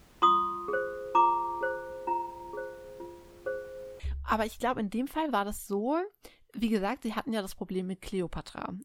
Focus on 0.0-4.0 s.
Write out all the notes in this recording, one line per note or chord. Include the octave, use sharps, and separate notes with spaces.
F4 C6 D#6
G#4 C5
F4 A#5 D6
G#4 C5
F4 G5 A#5
G#4 C5
F4
G#4 C5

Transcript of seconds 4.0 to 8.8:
Aber ich glaube, in dem Fall war das so, wie gesagt, sie hatten ja das Problem mit Cleopatra.